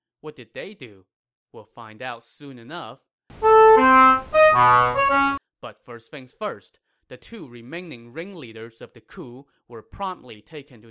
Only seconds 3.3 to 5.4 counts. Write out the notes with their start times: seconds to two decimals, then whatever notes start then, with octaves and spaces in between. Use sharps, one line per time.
3.44 A4
3.77 C4
4.34 D#5
4.54 B2
4.96 C#5
5.11 C#4